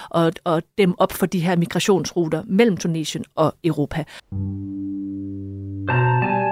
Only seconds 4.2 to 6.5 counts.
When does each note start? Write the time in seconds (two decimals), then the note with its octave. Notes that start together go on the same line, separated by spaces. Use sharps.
4.32 G2
5.89 B2 C5 A5 A#5
6.22 G3 G#5 A5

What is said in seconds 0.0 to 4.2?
at, at dem op for de her migrationsruter mellem Tunesien og Europa.